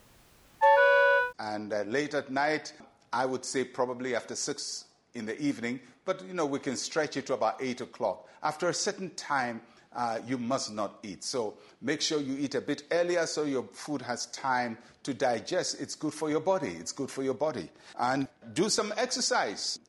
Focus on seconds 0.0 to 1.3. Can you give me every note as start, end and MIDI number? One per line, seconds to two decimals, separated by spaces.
0.62 1.17 73
0.62 0.72 81
0.77 1.25 71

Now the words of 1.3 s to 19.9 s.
And uh, late at night, I would say probably after six in the evening, but you know, we can stretch it to about eight o'clock. After a certain time, uh, you must not eat. So make sure you eat a bit earlier so your food has time to digest. It's good for your body. It's good for your body. And do some exercise.